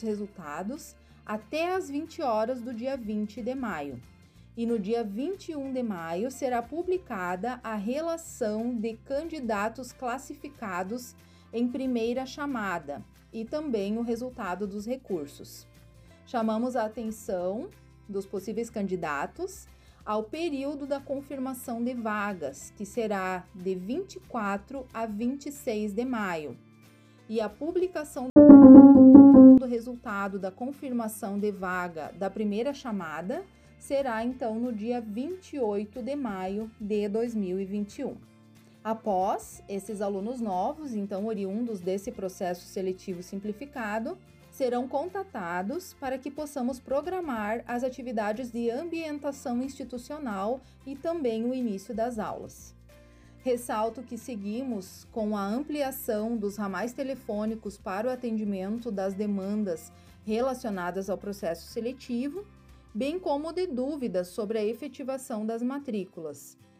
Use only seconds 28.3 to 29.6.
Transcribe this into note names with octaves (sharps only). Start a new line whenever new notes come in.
D4
C#4
C4
C#4
C4
C#4
C4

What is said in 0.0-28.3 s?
resultados até às 20 horas do dia 20 de maio. E no dia 21 de maio será publicada a relação de candidatos classificados em primeira chamada e também o resultado dos recursos. Chamamos a atenção dos possíveis candidatos ao período da confirmação de vagas, que será de 24 a 26 de maio, e a publicação